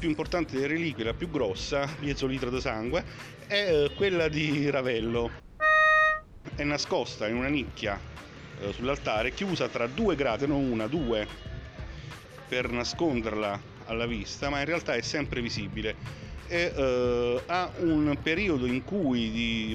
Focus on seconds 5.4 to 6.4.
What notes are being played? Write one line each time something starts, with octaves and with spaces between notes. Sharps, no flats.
D#5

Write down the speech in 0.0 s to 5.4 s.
più importante delle reliquie, la più grossa, mezzo litro di sangue, è uh, quella di Ravello,